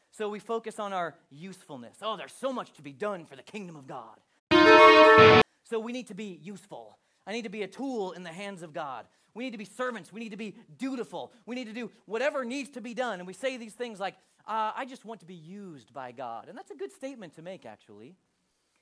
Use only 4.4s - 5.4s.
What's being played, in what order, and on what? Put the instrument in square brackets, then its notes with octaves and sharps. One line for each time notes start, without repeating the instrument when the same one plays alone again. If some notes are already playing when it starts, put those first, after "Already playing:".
[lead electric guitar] D#4 [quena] F4
[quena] A4
C#6
A4
[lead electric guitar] A#2 B3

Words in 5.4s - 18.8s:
So we need to be useful. I need to be a tool in the hands of God. We need to be servants. We need to be dutiful. We need to do whatever needs to be done. And we say these things like, uh, I just want to be used by God. And that's a good statement to make, actually.